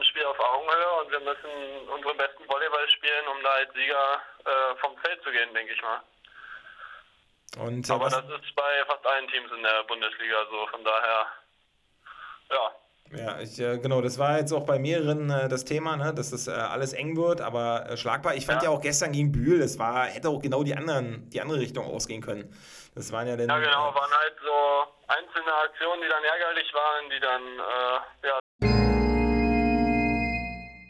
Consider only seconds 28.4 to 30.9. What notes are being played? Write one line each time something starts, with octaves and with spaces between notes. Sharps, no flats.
B1 A#2 D3 G#3 A#3 C7 D#7